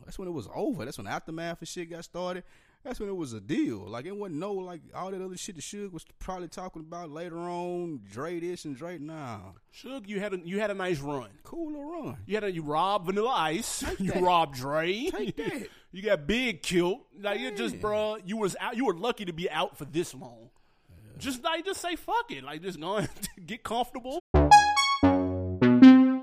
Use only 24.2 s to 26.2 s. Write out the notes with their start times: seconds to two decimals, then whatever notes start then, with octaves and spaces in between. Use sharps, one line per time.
24.34 D2
24.51 G#5
24.76 C#6
25.03 F#2
25.61 B2
25.82 C4